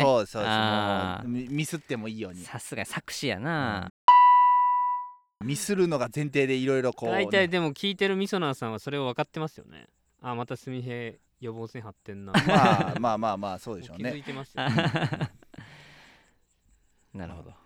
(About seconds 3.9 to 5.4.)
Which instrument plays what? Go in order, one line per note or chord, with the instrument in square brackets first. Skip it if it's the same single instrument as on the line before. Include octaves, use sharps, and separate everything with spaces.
[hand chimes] B5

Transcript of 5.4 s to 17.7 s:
ミスるのが前提でいろいろこう、大体ねでも聞いてるみそなさんはそれを分かってますよね。あまたすみへ予防線張ってんな。まあまあまあまあ、そうでしょう気づね。いてますよ、なるほど。